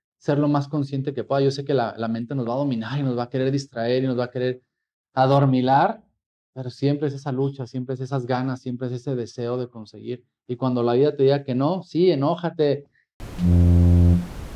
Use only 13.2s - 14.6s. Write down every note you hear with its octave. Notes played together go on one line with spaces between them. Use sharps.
F2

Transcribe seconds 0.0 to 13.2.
ser lo más consciente que pueda. Yo sé que la, la mente nos va a dominar y nos va a querer distraer y nos va a querer adormilar, pero siempre es esa lucha, siempre es esas ganas, siempre es ese deseo de conseguir. Y cuando la vida te diga que no, sí, enójate,